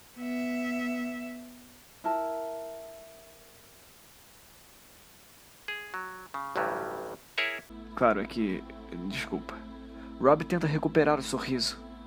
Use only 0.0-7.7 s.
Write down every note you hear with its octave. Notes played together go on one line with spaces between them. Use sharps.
B3 E5
E4 A#4 A5
G#4
F#3
C#3
A1 D2 G2 F#3 G3
E4 G#4 A#4 C#5 E5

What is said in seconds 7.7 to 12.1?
Claro, é que. Desculpa. Rob tenta recuperar o sorriso,